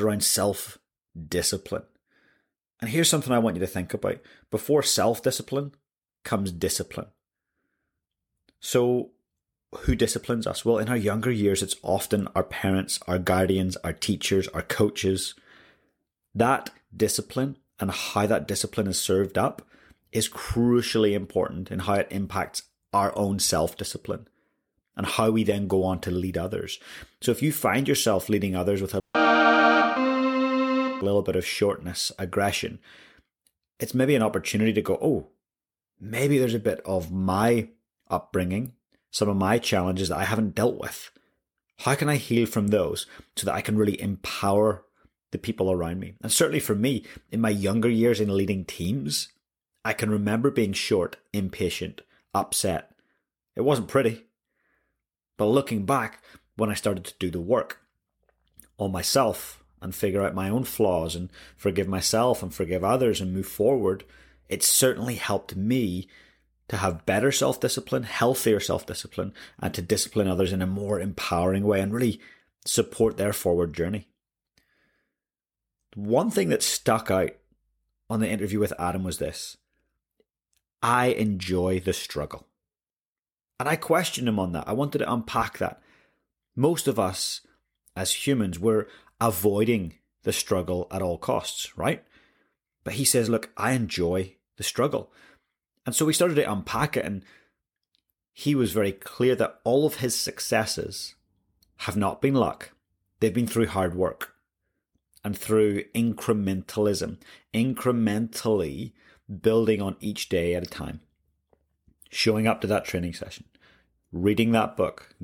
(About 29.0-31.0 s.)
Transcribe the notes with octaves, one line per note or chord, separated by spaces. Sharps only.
A#3 D#4 D5 F5 G5
C4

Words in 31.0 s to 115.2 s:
little bit of shortness, aggression, it's maybe an opportunity to go, oh, maybe there's a bit of my upbringing, some of my challenges that I haven't dealt with. How can I heal from those so that I can really empower the people around me? And certainly for me, in my younger years in leading teams, I can remember being short, impatient, upset. It wasn't pretty. But looking back, when I started to do the work on myself, and figure out my own flaws and forgive myself and forgive others and move forward, it certainly helped me to have better self discipline, healthier self discipline, and to discipline others in a more empowering way and really support their forward journey. One thing that stuck out on the interview with Adam was this I enjoy the struggle. And I questioned him on that. I wanted to unpack that. Most of us as humans, we're avoiding the struggle at all costs, right? But he says, look, I enjoy the struggle. And so we started to unpack it and he was very clear that all of his successes have not been luck. They've been through hard work and through incrementalism, incrementally building on each day at a time, showing up to that training session, reading that book,